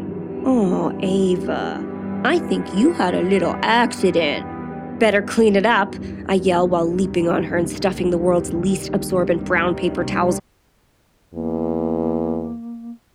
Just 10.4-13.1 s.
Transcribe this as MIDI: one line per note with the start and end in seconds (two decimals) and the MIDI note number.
11.34 12.54 40
11.34 12.91 58